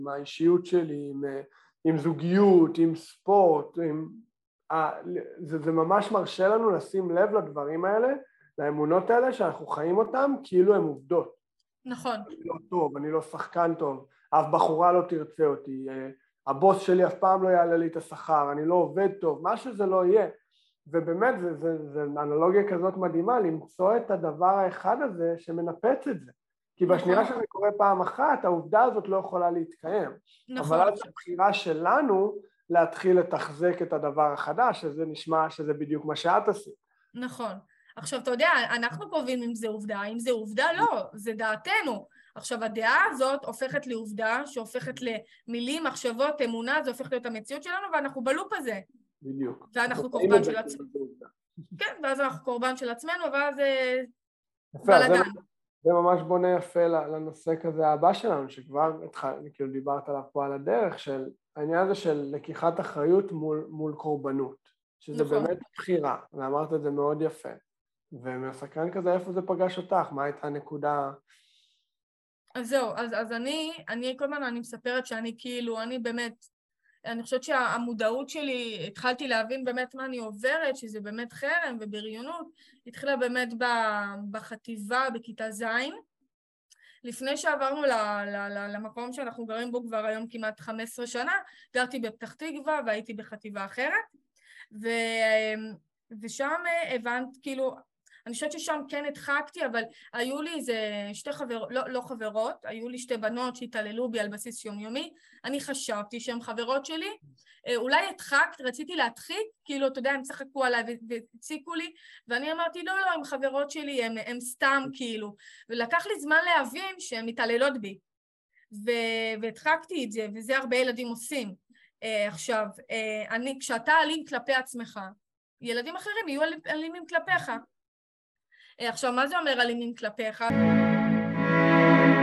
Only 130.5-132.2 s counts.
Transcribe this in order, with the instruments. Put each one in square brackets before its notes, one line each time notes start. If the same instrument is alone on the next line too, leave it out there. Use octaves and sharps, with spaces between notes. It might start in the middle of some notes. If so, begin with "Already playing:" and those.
Already playing: [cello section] A2 E3 A3 C#4
E3 G#3 C#4 E4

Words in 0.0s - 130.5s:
עם האישיות שלי, עם, עם זוגיות, עם ספורט, עם... זה, זה ממש מרשה לנו לשים לב לדברים האלה, לאמונות האלה שאנחנו חיים אותם כאילו הם עובדות. נכון. אני לא טוב, אני לא שחקן טוב, אף בחורה לא תרצה אותי, אה, הבוס שלי אף פעם לא יעלה לי את השכר, אני לא עובד טוב, מה שזה לא יהיה. ובאמת, זו אנלוגיה כזאת מדהימה, למצוא את הדבר האחד הזה שמנפץ את זה. כי נכון. בשנייה שזה קורה פעם אחת, העובדה הזאת לא יכולה להתקיים. נכון. אבל אז הבחירה שלנו להתחיל לתחזק את הדבר החדש, שזה נשמע שזה בדיוק מה שאת עשית. נכון. עכשיו, אתה יודע, אנחנו קובעים אם זה עובדה, אם זה עובדה, לא, זה דעתנו. עכשיו, הדעה הזאת הופכת לעובדה, שהופכת למילים, מחשבות, אמונה, זה הופך להיות המציאות שלנו, ואנחנו בלופ הזה. בדיוק. ואנחנו קורבן של עצמנו. כן, ואז אנחנו קורבן של עצמנו, ואז זה בלאגן. זה ממש בונה יפה לנושא כזה הבא שלנו, שכבר כאילו דיברת עליו פה על הדרך, של העניין הזה של לקיחת אחריות מול, מול קורבנות, שזה נכון. באמת בחירה, ואמרת את זה מאוד יפה. ומסקרן כזה איפה זה פגש אותך, מה הייתה הנקודה אז זהו, אז, אז אני, אני כל הזמן אני מספרת שאני כאילו, אני באמת, אני חושבת שהמודעות שלי, התחלתי להבין באמת מה אני עוברת, שזה באמת חרם ובריונות, התחילה באמת בחטיבה, בכיתה ז', לפני שעברנו ל, ל, ל, למקום שאנחנו גרים בו כבר היום כמעט 15 שנה, גרתי בפתח תקווה והייתי בחטיבה אחרת, ו, ושם הבנת, כאילו, אני חושבת ששם כן הדחקתי, אבל היו לי איזה שתי חברות, לא, לא חברות, היו לי שתי בנות שהתעללו בי על בסיס יומיומי, אני חשבתי שהן חברות שלי, אה, אולי הדחקת, רציתי להדחיק, כאילו, אתה יודע, הם צחקו עליי והציקו לי, ואני אמרתי, לא, לא, הן חברות שלי, הן סתם, כאילו, ולקח לי זמן להבין שהן מתעללות בי. והדחקתי את זה, וזה הרבה ילדים עושים. Uh, עכשיו, uh, אני, כשאתה אלים כלפי עצמך, ילדים אחרים יהיו אלימים כלפיך. Uh, עכשיו, מה זה אומר אלימים כלפיך?